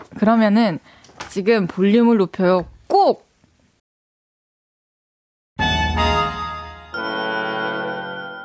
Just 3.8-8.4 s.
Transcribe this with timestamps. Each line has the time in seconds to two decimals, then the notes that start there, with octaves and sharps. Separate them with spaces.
5.59 A#1 D#2 G3 F#5 A5
5.96 G#3 G#4 F5 A#5 D#6
6.94 F#1 A2 B4 F5 G5 F6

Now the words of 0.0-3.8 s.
그러면은 지금 볼륨을 높여요 꼭